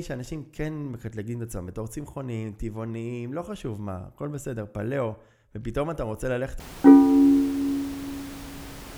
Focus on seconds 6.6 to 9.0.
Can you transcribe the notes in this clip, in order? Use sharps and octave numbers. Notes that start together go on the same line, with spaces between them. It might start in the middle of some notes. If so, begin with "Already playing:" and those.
C#4 F4 A4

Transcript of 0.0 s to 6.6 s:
שאנשים כן מקטלגים את עצמם בתור צמחונים, טבעוניים, לא חשוב מה, הכל בסדר, פלאו, ופתאום אתה רוצה ללכת